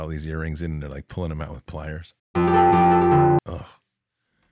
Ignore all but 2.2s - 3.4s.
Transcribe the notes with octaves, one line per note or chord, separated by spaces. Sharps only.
F2
G4
A4
F2 G4
A4
G4
D3 A4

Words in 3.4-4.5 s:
Ugh.